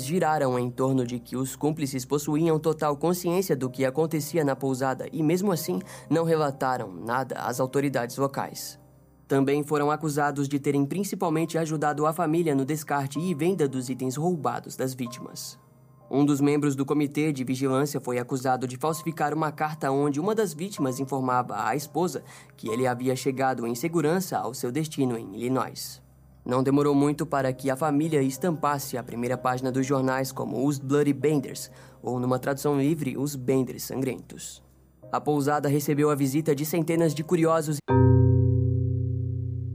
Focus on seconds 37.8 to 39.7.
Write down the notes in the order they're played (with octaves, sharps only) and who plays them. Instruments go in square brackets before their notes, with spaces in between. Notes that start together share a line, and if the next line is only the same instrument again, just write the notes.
[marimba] F#2 B2 C4 G4